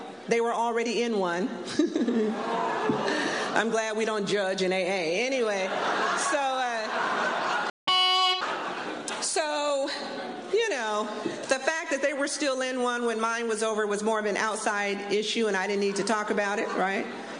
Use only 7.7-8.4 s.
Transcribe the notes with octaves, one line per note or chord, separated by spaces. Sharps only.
F#4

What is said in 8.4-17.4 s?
so, you know, the fact that they were still in one when mine was over was more of an outside issue and I didn't need to talk about it, right?